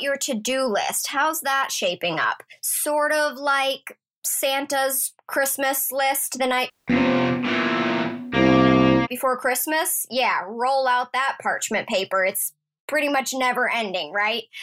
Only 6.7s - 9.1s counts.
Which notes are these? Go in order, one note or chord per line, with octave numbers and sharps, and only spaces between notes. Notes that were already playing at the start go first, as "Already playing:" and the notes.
F2 C3 B3 C#4
A#2 E3
C2 A#3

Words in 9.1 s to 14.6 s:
before Christmas, yeah, roll out that parchment paper. It's pretty much never ending, right?